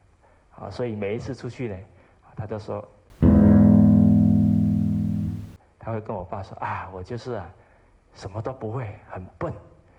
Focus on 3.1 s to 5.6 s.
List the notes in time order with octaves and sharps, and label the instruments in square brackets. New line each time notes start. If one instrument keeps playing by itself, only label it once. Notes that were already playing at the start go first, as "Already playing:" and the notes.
[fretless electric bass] E2 G#2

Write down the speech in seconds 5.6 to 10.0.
他会跟我爸说啊，我就是啊。什么都不会，很笨，